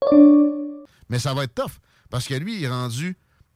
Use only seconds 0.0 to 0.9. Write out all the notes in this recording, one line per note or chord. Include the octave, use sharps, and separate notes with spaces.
D4 C#5 D5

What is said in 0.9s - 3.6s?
mais ça va être tough. Parce que lui, il est rendu.